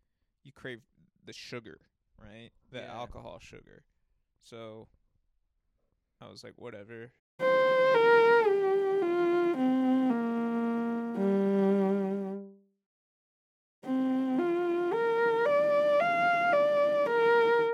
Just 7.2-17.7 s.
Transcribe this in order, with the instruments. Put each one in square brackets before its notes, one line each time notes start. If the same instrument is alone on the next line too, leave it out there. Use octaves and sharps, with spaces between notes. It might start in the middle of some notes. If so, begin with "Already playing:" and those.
[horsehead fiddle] C5
A#4
G4
F4
C4
A#3
G3
C4
F4
A#4
D5
F5
D5
A#4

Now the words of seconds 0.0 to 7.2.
you crave the sugar, right? The Yeah. alcohol sugar. So I was like, whatever.